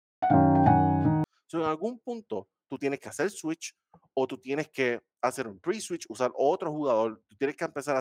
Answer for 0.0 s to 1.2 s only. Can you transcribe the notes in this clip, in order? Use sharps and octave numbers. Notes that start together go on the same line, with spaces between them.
F#5
F#2 D#3 F5 G5
G5
F#2 D#3 F#5 G#5
D#3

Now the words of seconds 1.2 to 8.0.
So, en algún punto tú tienes que hacer switch o tú tienes que hacer un pre-switch, usar otro jugador, tú tienes que empezar a